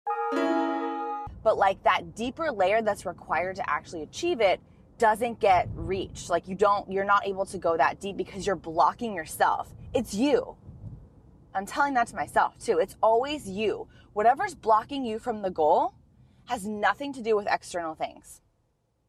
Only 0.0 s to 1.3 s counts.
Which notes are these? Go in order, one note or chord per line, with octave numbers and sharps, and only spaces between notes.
A#4 G#5 D#6
C#4 E4